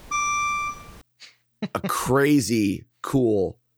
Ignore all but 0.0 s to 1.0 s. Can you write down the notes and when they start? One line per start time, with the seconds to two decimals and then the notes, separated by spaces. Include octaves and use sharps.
0.11 D6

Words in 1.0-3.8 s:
a crazy cool